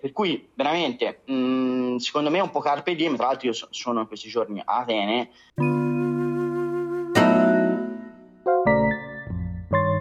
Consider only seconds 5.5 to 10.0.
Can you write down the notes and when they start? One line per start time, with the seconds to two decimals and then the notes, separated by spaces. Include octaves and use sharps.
5.58 D3 B3 F4 D#7
7.15 F#3 A3 B3 D#4 E4 A#6
8.46 F#4 C5 F5
8.65 A#1 C#3 A3 D5 A#5 B6
8.91 A6
9.27 A1 F2
9.71 G2 D#3 C#5 C6 A6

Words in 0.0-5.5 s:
Per cui veramente mh, secondo me è un po' carpe diem. Tra l'altro io so, sono in questi giorni a Atene